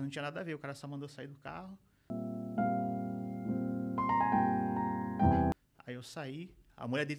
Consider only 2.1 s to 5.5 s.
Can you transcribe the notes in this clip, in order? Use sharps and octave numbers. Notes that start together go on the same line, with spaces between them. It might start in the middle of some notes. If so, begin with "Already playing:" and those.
Already playing: A#2 G3 C4 E5
A#2 G3 C4 F5
A#2 G3 C4
C6
A#5
G#5
A#2 G3 C4 G5
A#5
E2 C3 E3 G3 C4 G5
G#5